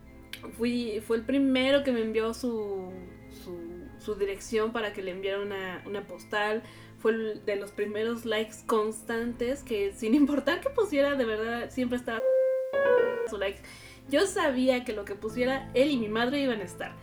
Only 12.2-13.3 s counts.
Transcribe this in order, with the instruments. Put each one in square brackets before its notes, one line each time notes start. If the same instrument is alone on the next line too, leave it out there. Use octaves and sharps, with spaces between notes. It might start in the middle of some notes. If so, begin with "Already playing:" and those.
Already playing: [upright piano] C5
C#5
B4
A#4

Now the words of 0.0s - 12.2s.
fui, fue el primero que me envió su, su, dirección para que le enviara una, una postal. Fue de los primeros likes constantes que sin importar que pusiera, de verdad, siempre estaba